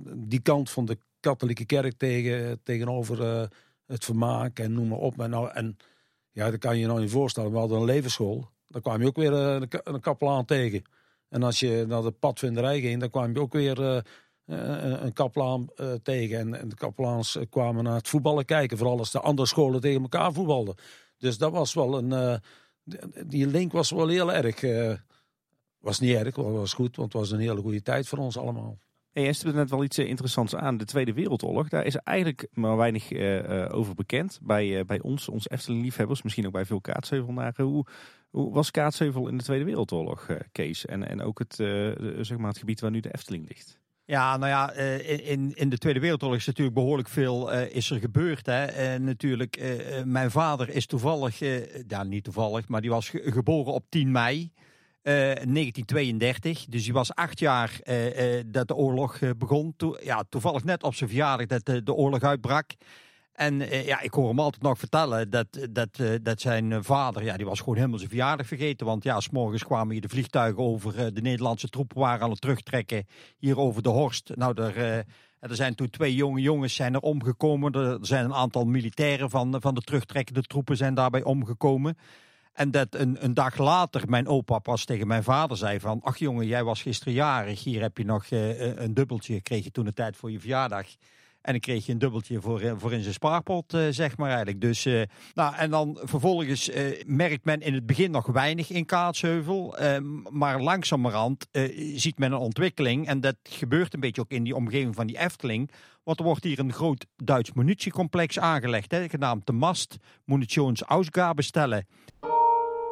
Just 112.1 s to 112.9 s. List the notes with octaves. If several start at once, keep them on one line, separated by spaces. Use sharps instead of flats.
A4 A#4 D#5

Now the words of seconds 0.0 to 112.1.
die kant van de katholieke kerk tegen, tegenover het vermaak en noem maar op. En, nou, en ja, dat kan je je nou niet voorstellen. We hadden een levensschool. Dan kwam je ook weer uh, een kapelaan tegen. En als je naar de padvinderij ging, dan kwam je ook weer uh, een kapelaan uh, tegen. En, en, de kapelaans kwamen naar het voetballen kijken. Vooral als de andere scholen tegen elkaar voetbalden. Dus dat was wel een, die link was wel heel erg. eh, was niet erg, maar was goed, want het was een hele goede tijd voor ons allemaal. Hey, je stipte net wel iets eh, interessants aan. De Tweede Wereldoorlog. Daar is eigenlijk maar weinig eh, eh, over bekend. Bij, eh, bij ons, ons Efteling-liefhebbers. Misschien ook bij veel kaatsheuvelnaren. Hoe, hoe was Kaatsheuvel in de Tweede Wereldoorlog, eh, Kees? En, en ook het, eh, zeg maar het gebied waar nu de Efteling ligt. Ja, nou ja, eh, in- in, de Tweede Wereldoorlog is natuurlijk behoorlijk veel is er gebeurd. Hè. En natuurlijk, mijn vader is toevallig, eh, ja niet toevallig, maar die was ge- geboren op 10 mei. eh, 1932, dus die was acht jaar dat de oorlog begon. Toe, ja, toevallig net op zijn verjaardag dat de, de oorlog uitbrak. En eh, ja, ik hoor hem altijd nog vertellen dat, dat, eh, dat zijn eh, vader, ja, die was gewoon helemaal zijn verjaardag vergeten. Want ja, s'morgens kwamen hier de vliegtuigen over. de Nederlandse troepen waren aan het terugtrekken hier over de Horst. Nou, er, eh, er zijn toen twee jonge jongens zijn er omgekomen. Er zijn een aantal militairen van, van de terugtrekkende troepen zijn daarbij omgekomen. En dat een, een dag later mijn opa pas tegen mijn vader zei van... ach jongen, jij was gisteren jarig. Hier heb je nog een dubbeltje. Kreeg je toen de tijd voor je verjaardag. En dan kreeg je een dubbeltje voor, eh, voor in zijn spaarpot, eh, zeg maar eigenlijk. Dus, eh, nou, en dan vervolgens merkt men in het begin nog weinig in Kaatsheuvel. eh, maar langzamerhand ziet men een ontwikkeling. En dat gebeurt een beetje ook in die omgeving van die Efteling. Want er wordt hier een groot Duits munitiecomplex aangelegd. Hè, genaamd de Mast Munitionsausgabestellen.